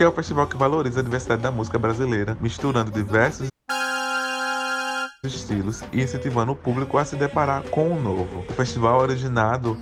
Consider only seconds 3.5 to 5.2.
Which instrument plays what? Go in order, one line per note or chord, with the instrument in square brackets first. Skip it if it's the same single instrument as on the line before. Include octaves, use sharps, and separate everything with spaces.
[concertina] C4 [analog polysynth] G#5 F6 G6